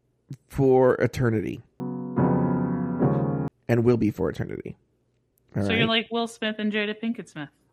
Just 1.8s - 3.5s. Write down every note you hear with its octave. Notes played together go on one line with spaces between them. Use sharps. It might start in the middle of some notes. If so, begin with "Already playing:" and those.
Already playing: C#3 F#3 B3
F2 C#3 F#3 B3 F4
D#2 C#3 F3 G#3 C#4